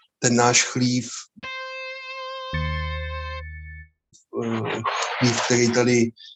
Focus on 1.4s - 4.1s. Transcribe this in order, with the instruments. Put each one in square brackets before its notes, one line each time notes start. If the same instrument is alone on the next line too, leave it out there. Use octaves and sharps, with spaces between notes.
[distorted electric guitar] C5
[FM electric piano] D#2 A6 C#7